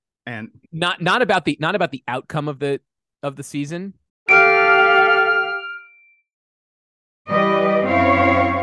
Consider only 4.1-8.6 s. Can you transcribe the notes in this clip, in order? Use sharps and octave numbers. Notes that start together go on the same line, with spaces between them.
G4 A4 F5 F6 D7
E3 G3 B4 D#5
F#2 C4 E4 C#5 F5